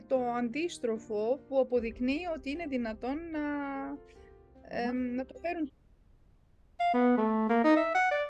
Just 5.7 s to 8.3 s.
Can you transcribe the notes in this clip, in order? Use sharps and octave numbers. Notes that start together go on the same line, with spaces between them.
F5
B3
A3
A#3
D#4
E5
F#5
D5